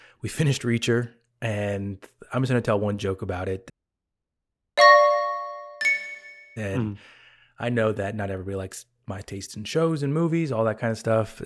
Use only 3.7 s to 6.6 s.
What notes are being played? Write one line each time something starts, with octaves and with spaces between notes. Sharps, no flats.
D5 F5 C#6 A#6
A6 C#7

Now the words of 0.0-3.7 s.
we finished Reacher and I'm just going to tell one joke about it.